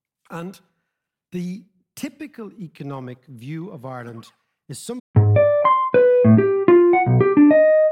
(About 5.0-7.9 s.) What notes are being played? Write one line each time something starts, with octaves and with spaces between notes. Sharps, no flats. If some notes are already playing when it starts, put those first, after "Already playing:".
G#2
D5
C6
B4
A2
G4
F4
F#5
B1
G4
D4
D#5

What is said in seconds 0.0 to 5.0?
And the typical economic view of Ireland is some